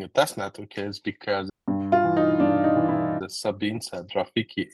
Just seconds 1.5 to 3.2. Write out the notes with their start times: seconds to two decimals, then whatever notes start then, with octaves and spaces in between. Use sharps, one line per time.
1.68 G2
1.92 F4
2.04 E3
2.17 D#4
2.40 G2 D4
2.64 D#4
2.76 E3
2.88 E4